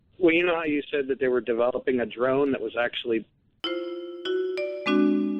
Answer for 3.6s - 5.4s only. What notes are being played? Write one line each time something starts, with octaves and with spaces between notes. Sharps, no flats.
E4 F4 C5
E4 F#4
D5
G#3 C4 D4 F#4